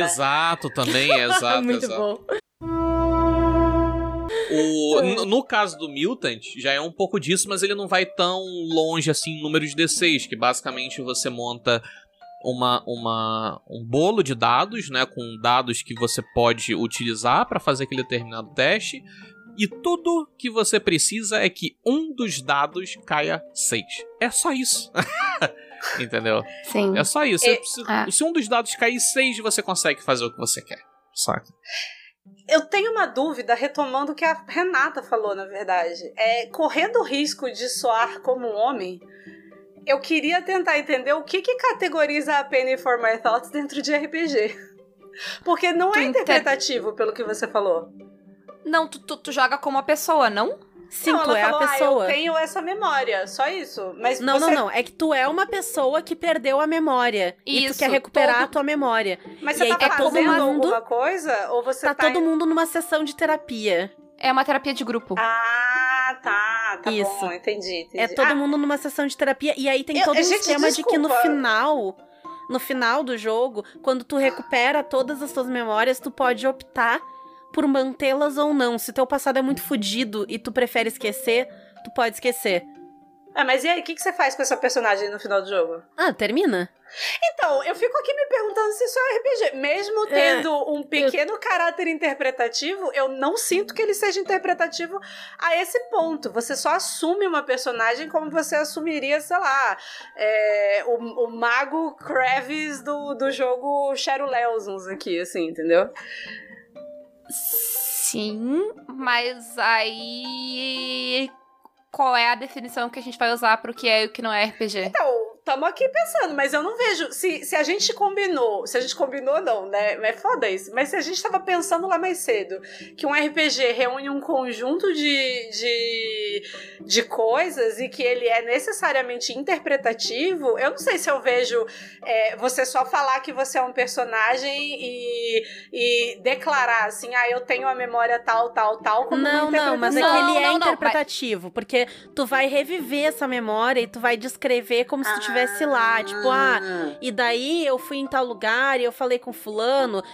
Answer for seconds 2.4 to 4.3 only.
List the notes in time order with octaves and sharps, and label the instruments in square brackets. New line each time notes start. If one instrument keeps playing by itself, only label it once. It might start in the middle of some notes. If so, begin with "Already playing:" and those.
[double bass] B1 E4